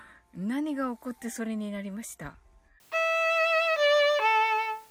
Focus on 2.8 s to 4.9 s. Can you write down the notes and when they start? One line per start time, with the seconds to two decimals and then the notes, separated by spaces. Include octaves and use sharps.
2.93 E5
3.78 D5
4.21 A4